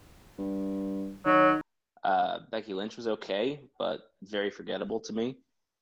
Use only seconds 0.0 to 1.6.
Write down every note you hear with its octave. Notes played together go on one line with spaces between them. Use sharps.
G2
D#3 F#3 C#5